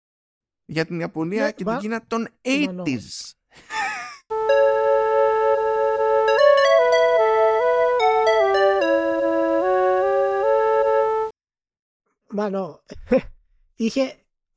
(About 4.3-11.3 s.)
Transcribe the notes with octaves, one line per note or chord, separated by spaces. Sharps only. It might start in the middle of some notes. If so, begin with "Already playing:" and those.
Already playing: A4
C#5
A4
A4
C#5
C#5 D5
D5
E5
B4
E5
A4
B4
A4 F#5
E5
G4
D5
E4 C#5
E4
F#4
G4
A4
A4